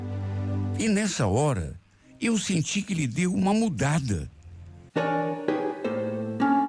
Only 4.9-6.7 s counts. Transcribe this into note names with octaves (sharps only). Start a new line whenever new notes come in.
E3 D4 A#4 C#5 D5 G#5
D#4 G4 G#4 B4 C#5
A2 A#3 A4 C5
A#3 C#4 D4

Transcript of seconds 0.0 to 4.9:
E nessa hora, eu senti que ele deu uma mudada.